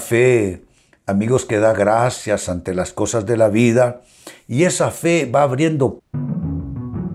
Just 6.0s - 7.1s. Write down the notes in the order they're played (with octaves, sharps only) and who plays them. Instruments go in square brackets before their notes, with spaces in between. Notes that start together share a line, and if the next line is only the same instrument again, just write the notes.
[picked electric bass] D3 B3
E3 F#3 A3
E2 D#3 E3 C#4
C2
B2
G1 D2 E3 F#3